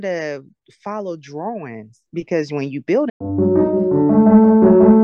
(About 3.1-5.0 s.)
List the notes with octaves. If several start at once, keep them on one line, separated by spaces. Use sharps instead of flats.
G2
F#3
D#4
F#3
D3
A3
A3
A3
F#3
A3